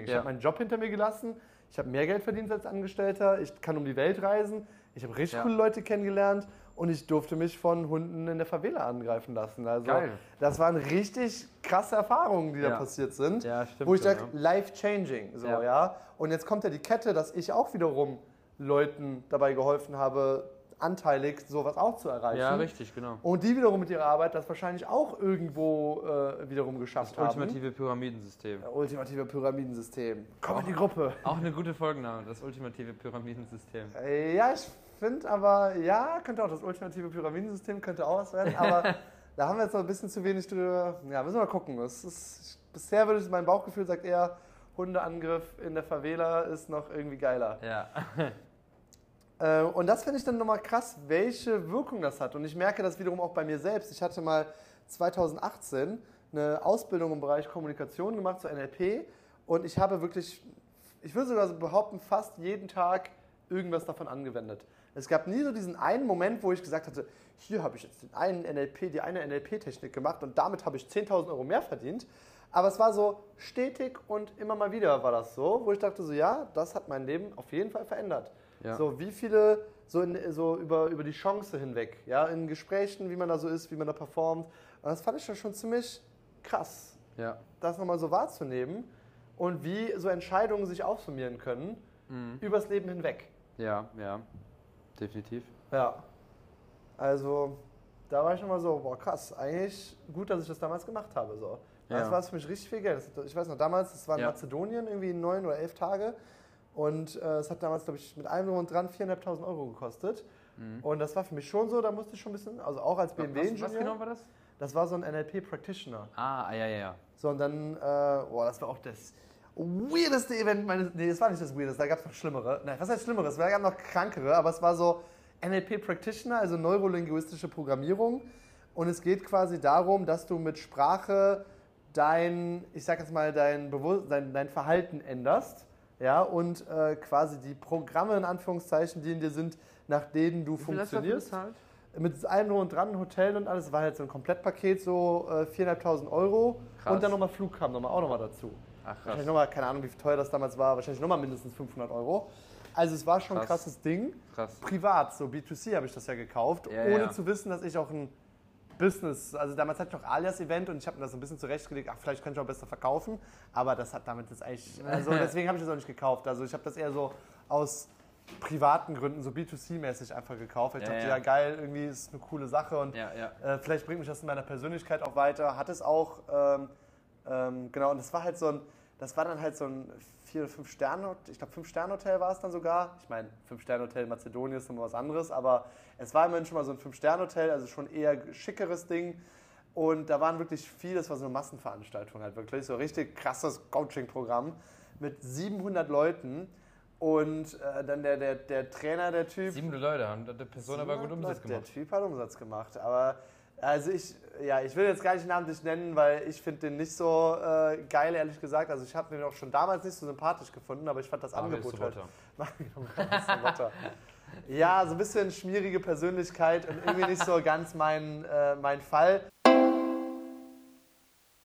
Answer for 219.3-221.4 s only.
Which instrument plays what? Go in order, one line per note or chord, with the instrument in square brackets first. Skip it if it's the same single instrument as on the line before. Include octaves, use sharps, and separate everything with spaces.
[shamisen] C4 E4